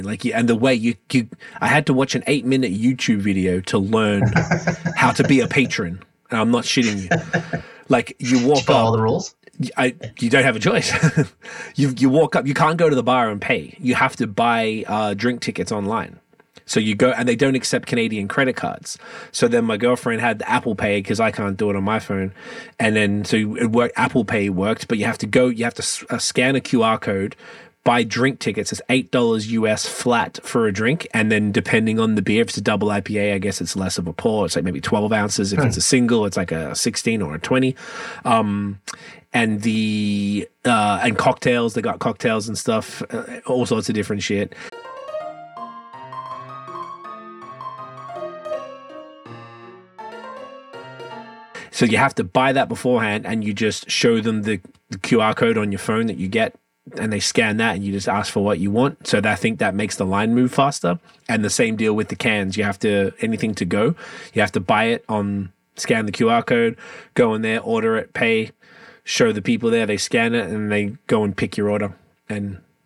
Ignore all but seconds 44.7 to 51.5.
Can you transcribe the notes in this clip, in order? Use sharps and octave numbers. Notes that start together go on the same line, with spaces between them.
A#4
C5
C#5
D#5
D#3 F5
A#3 C6
C3 A#5
C6
C6
C3 C#6
D#6
F3 C#6
C6
C#6
A3 D#6
C3 C#6
C6
C3 D#6
C#6
F5
F3 D#5
D#5
C4 C#5
D#4
A#2
F#3
A3 A4
A#4
C5
C4 C#5
C3 A#4
A#4
A#3 A4